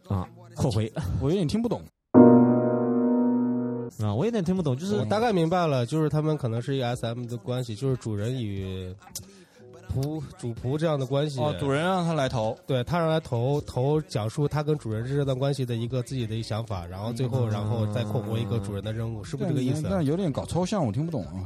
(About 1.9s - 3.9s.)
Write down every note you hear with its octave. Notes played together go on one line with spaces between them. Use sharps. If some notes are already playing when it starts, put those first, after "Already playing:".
B2 A#3 D4 F4